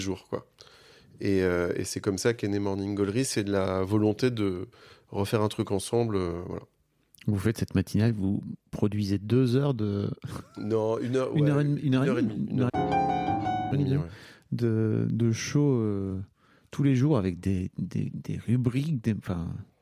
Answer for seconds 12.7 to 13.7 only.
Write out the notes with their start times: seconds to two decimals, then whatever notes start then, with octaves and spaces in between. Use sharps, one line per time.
12.74 D2 C#3 F3 G#3 F#5
12.92 G5
13.09 F#5
13.27 A1 G2 D#3 G5
13.45 F#5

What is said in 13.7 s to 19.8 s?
et demie, ouais. de, de show euh, tous les jours avec des, des, des rubriques, des, enfin,